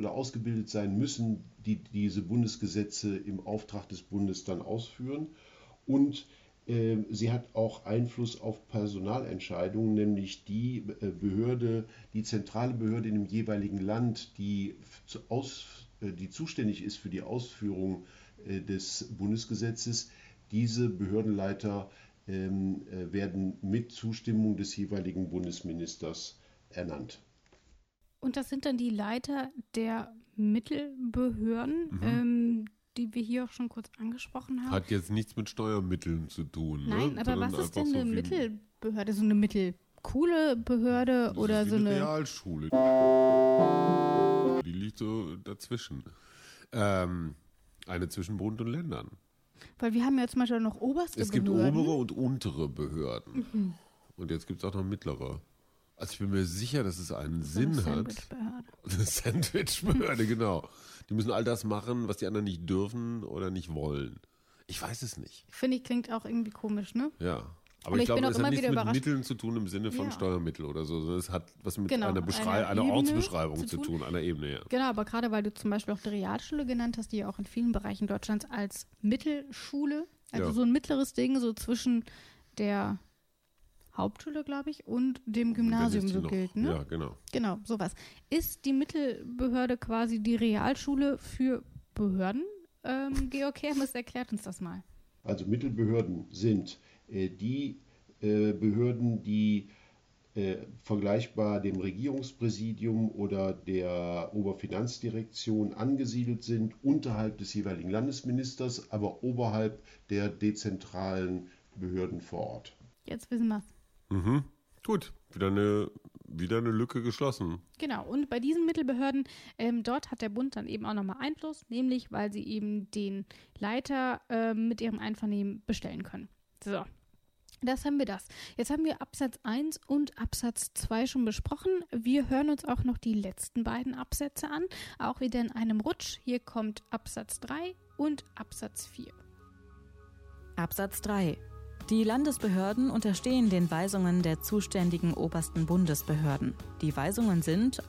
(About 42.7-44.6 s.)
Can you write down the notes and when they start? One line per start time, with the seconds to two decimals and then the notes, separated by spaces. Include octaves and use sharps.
42.72 C3 C4
43.01 G4
43.30 G4
43.58 D3 F3
43.87 F3
44.15 G4
44.44 F3 C4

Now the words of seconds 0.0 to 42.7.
oder ausgebildet sein müssen, die diese Bundesgesetze im Auftrag des Bundes dann ausführen. Und äh, sie hat auch Einfluss auf Personalentscheidungen, nämlich die äh, Behörde, die zentrale Behörde in dem jeweiligen Land, die, aus, äh, die zuständig ist für die Ausführung des Bundesgesetzes. Diese Behördenleiter ähm, werden mit Zustimmung des jeweiligen Bundesministers ernannt. Und das sind dann die Leiter der Mittelbehörden, mhm. ähm, die wir hier auch schon kurz angesprochen haben. Hat jetzt nichts mit Steuermitteln zu tun. Ne? Nein, aber Sondern was ist denn eine so Mittelbehörde? So eine mittelcoole Behörde oder so eine. Realschule,